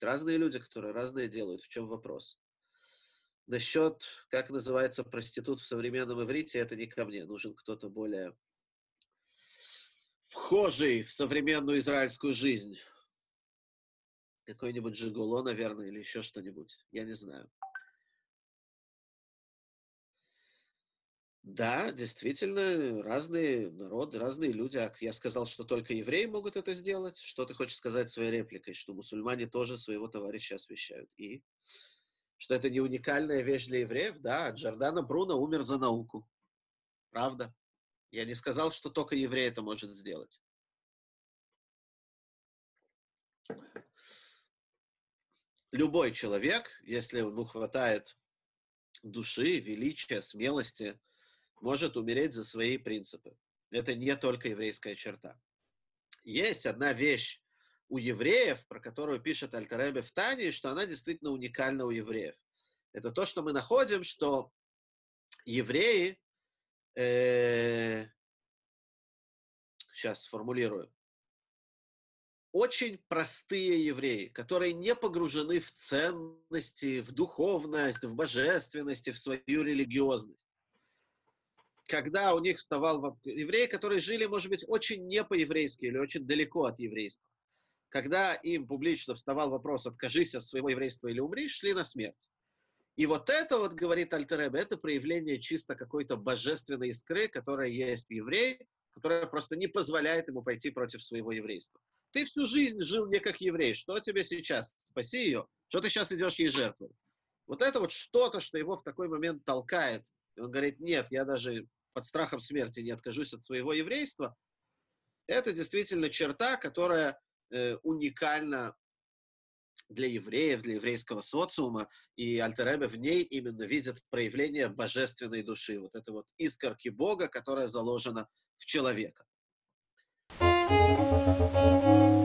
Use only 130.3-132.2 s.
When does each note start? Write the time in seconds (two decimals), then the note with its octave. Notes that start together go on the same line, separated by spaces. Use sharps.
130.41 F2 F4
130.70 F#2 G#4
130.78 F2
130.88 F#2
130.98 G#2 C#4
131.11 F2
131.26 F#2
131.39 F2
131.54 F#2 C#4
131.62 F2
131.70 F#2
131.82 G#2 C#4